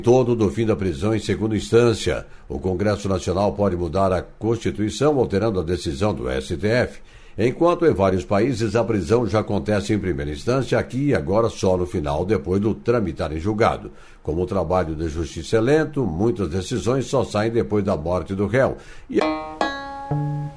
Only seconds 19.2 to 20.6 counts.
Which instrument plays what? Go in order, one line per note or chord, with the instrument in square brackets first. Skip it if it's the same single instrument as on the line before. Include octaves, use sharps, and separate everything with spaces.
[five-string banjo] D#3
C#4
[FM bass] D3